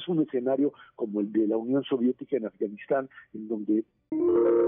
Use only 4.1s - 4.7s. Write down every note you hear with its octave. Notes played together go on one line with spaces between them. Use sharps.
D#4
F4
A4
A#4
C5